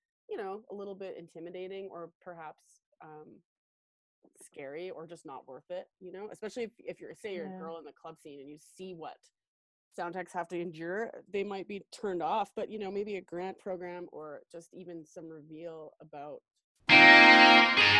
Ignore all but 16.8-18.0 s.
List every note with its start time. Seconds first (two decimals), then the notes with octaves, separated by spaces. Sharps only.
16.90 A#3 C4 D#4 F4
17.78 G#4 A#5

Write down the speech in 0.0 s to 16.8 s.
you know, a little bit intimidating or perhaps um scary or just not worth it, you know, especially if, if you're say you're Yeah. a girl in the club scene and you see what sound techs have to endure, they might be turned off. But you know, maybe a grant program or just even some reveal about